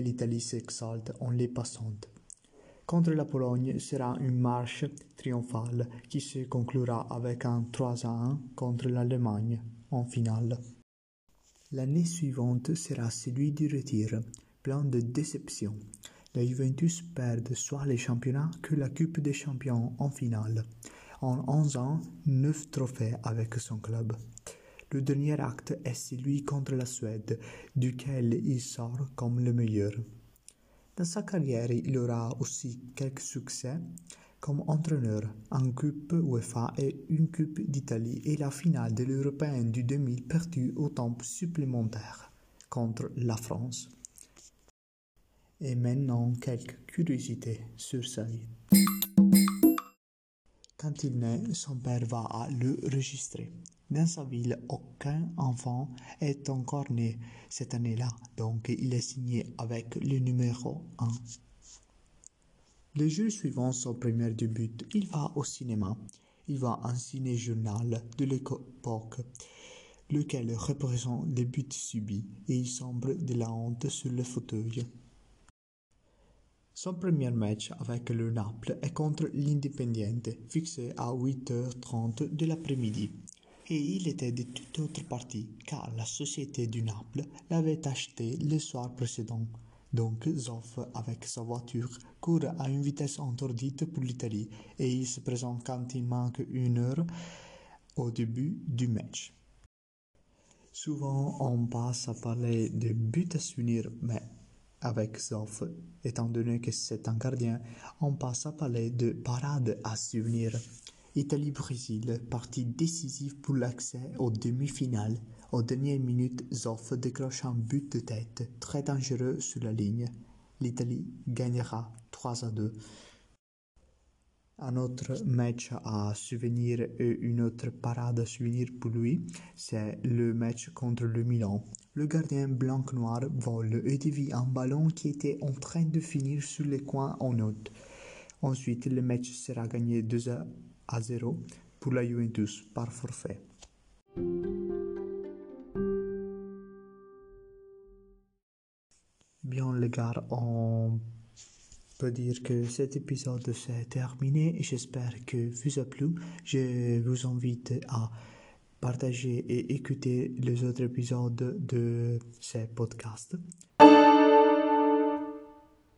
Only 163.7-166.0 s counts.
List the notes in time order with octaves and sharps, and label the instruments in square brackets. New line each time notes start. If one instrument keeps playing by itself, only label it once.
[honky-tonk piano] D4 D#4 A4 A5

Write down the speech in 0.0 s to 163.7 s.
l'Italie s'exalte en les passant. Contre la Pologne sera une marche triomphale qui se conclura avec un 3 à 1 contre l'Allemagne en finale. L'année suivante sera celui du retire, plein de déception. La Juventus perd soit les championnats que la Coupe des champions en finale. En 11 ans, 9 trophées avec son club. Le dernier acte est celui contre la Suède, duquel il sort comme le meilleur. Dans sa carrière, il aura aussi quelques succès comme entraîneur, en Coupe UEFA et une Coupe d'Italie et la finale de l'Européen du 2000 perdue au temps supplémentaire contre la France. Et maintenant quelques curiosités sur sa vie. Quand il naît, son père va le registrer. Dans sa ville, aucun enfant est encore né cette année-là, donc il est signé avec le numéro 1. Le jour suivant son premier début, il va au cinéma. Il voit un ciné-journal de l'époque, lequel représente les buts subis, et il semble de la honte sur le fauteuil. Son premier match avec le Naples est contre l'Independiente, fixé à 8h30 de l'après-midi. Et il était de toute autre partie, car la société du Naples l'avait acheté le soir précédent. Donc Zoff, avec sa voiture, court à une vitesse interdite pour l'Italie et il se présente quand il manque une heure au début du match. Souvent, on passe à parler de buts à s'unir, mais avec Zoff, étant donné que c'est un gardien, on passe à parler de parade à souvenir. Italie-Brésil, partie décisive pour l'accès aux demi-finales. Aux dernières minutes, Zoff décroche un but de tête, très dangereux sur la ligne. L'Italie gagnera 3 à 2. Un autre match à souvenir et une autre parade à souvenir pour lui, c'est le match contre le Milan. Le gardien blanc-noir vole et dévie un ballon qui était en train de finir sur les coins en note. Ensuite, le match sera gagné 2 à 0 pour la Juventus par forfait. Bien les gars, on peut dire que cet épisode s'est terminé j'espère que vous a plu. Je vous invite à partager et écouter les autres épisodes de ces podcasts